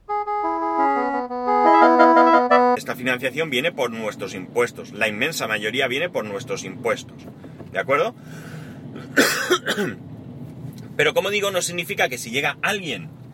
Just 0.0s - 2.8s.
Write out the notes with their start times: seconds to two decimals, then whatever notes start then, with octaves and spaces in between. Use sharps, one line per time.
0.09 G#4
0.26 G#4
0.43 E4
0.61 G#4
0.78 C#4
0.95 B3
1.13 B3
1.30 B3
1.47 G#4
1.64 E4 D#5
1.73 E5
1.81 B3 D#5 F5
1.99 E4 D#5 F5
2.15 B3 D#5 F5
2.26 E5
2.33 B3 D#5 F5
2.50 B3 D5 E5